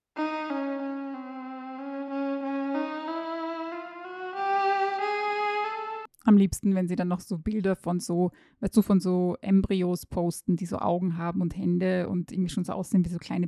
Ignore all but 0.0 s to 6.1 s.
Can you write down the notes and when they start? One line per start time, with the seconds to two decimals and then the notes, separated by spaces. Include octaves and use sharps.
0.17 D#4
0.50 C#4
0.82 C#4
1.13 C4
1.78 C#4
2.10 C#4
2.43 C#4
2.74 D#4
3.08 E4
3.72 F4
4.05 F#4
4.36 G4
5.01 G#4
5.64 A4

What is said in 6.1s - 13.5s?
Am liebsten, wenn sie dann noch so Bilder von so, weißt du, von so Embryos posten, die so Augen haben und Hände und irgendwie schon so aussehen wie so kleine